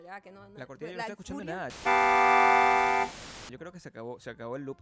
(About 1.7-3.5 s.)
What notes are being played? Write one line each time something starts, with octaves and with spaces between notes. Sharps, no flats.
B3 G4 F5 F#5 A5 D6